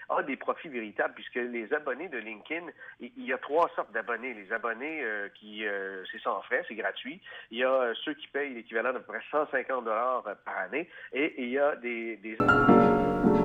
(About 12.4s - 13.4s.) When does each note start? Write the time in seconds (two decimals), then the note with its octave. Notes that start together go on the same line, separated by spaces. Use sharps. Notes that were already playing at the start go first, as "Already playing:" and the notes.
Already playing: B2 G#3 B3 D4 E6
12.48 F6
12.67 C#3 F#3 A#3 D4
13.23 C#3 F#3 A3 D4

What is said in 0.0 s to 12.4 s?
a des profits véritables puisque les abonnés de LinkedIn, il y a trois sortes d'abonnés. Les abonnés euh, qui, c'est sans frais, c'est gratuit. Il y a ceux qui payent l'équivalent d'à peu près 150 dollars par année et, il y a des, des